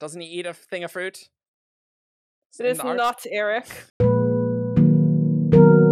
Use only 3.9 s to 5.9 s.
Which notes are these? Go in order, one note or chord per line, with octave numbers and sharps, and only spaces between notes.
A#2 F3 G#3 B4
D#3 F#3 A#3
D#3 F#3 B3 A#4